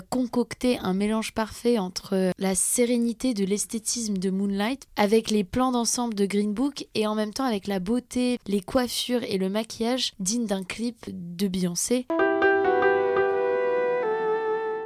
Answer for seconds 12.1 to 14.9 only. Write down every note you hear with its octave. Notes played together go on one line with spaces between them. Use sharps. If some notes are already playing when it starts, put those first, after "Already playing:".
Already playing: E4
G4
G4
F#4 B4
G4
G4
B4
A4